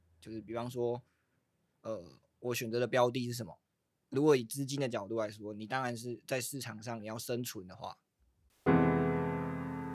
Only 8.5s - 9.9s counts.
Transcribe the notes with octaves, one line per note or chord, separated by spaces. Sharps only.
F2 C3 E3 G#3 B3